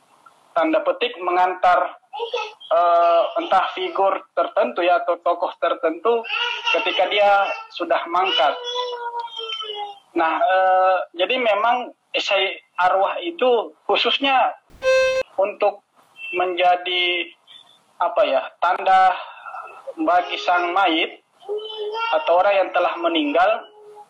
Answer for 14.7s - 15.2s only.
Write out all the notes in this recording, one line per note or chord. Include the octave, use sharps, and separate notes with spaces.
C5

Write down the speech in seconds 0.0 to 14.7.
tanda petik mengantar eh, entah figur tertentu ya atau tokoh tertentu ketika dia sudah mangkat. Nah, eh, jadi memang esai arwah itu khususnya